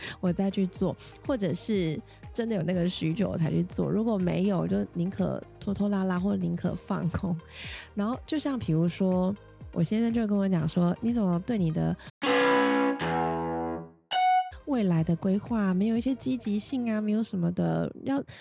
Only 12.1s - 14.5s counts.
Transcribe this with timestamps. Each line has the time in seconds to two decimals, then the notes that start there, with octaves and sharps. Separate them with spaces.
12.23 C#4 B4
13.01 E2
14.13 F#5